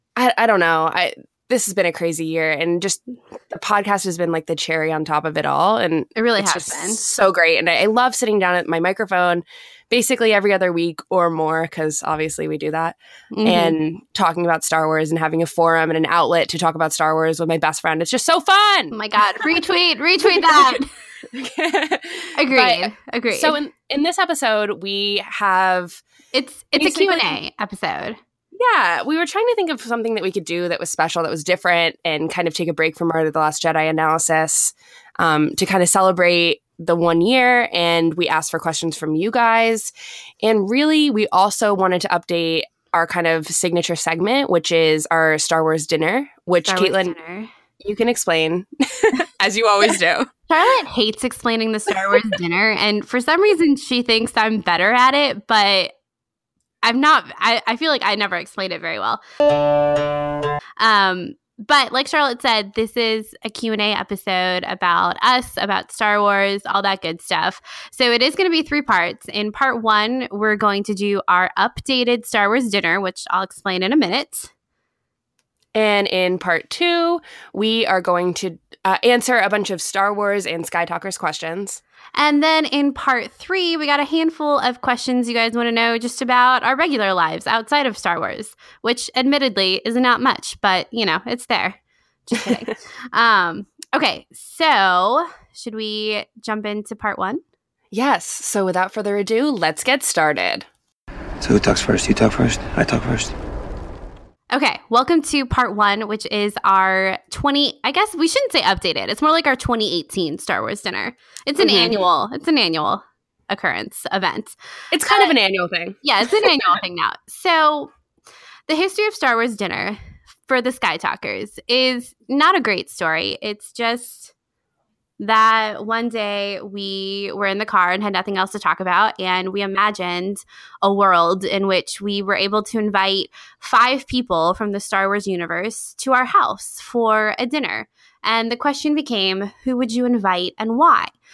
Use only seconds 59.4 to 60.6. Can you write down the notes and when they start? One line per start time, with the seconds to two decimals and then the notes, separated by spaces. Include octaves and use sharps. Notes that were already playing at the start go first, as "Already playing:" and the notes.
Already playing: D4
59.49 D3
59.96 D3
60.43 D3